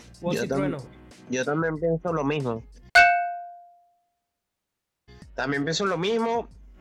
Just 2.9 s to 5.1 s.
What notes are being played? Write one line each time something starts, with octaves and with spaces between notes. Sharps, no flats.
F5 F#6 G6 C#7 E7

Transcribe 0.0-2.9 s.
Yo y. Trueno. Yo también pienso lo mismo.